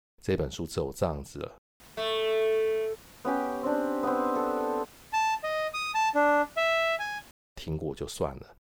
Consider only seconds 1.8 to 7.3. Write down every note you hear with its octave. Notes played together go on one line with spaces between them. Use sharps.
A3
B3 C#4 G4 G5
C4 D4
B3 C4
A4
A5
D#5
D#6
A5
D4
E5
G#5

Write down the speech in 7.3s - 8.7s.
听过就算了。